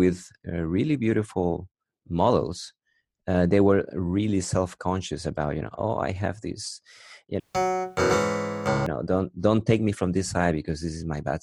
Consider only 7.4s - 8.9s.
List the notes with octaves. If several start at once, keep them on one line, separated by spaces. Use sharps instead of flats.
F#3
F#2 B2 E3
G#2 E3 C#4
C#2 A2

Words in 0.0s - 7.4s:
with uh, really beautiful models uh, they were really self-conscious about you know oh i have this you